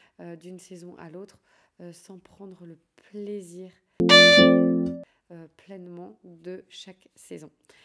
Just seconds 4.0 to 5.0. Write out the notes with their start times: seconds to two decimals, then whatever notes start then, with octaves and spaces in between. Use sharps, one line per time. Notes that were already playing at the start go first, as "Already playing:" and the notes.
Already playing: F3 A3 C4
4.09 D5
4.37 F3 A3 C4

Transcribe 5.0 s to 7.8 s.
euh, pleinement de chaque saison.